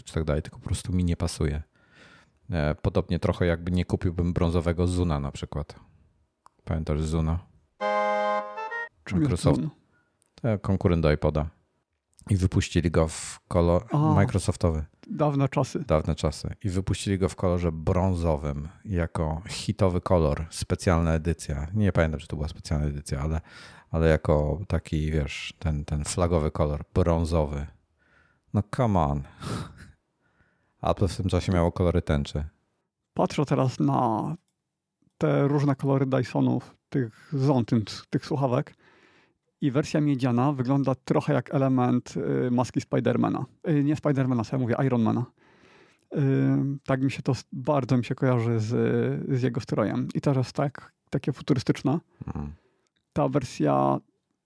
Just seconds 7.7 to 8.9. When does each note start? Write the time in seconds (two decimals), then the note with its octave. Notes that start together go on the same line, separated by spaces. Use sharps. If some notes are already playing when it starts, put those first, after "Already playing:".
7.81 G#3 C5 C6
8.57 A4 A5
8.70 A#4